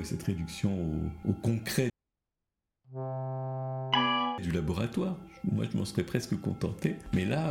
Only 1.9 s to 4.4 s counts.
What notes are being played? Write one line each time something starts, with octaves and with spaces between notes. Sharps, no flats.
C3
B3 D5 G#5 B5